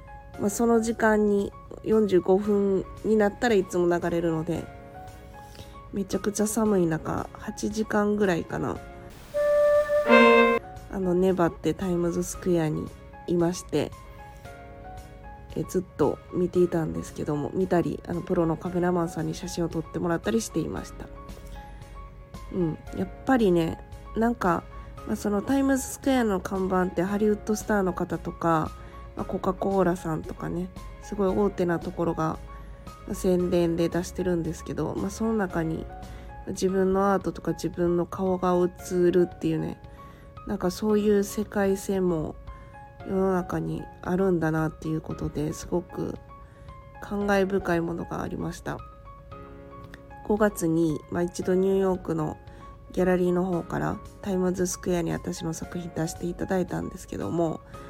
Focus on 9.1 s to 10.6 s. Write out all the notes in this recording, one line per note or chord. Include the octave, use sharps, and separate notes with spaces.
D5
A#3 C5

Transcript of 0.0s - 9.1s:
まあ、その時間に 45分になったらいつも流れるので めちゃくちゃ寒い中8時間ぐらいかな。